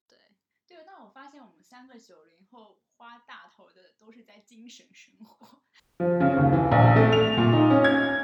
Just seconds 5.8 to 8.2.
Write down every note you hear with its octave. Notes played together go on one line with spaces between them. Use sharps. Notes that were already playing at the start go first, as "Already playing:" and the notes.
F3
C#3
D#2
E3
A#1
A3
F7
A#2
D#4
C#4
G#6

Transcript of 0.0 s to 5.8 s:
对。对，但我发现我们三个九零后花大头的都是在精神生活，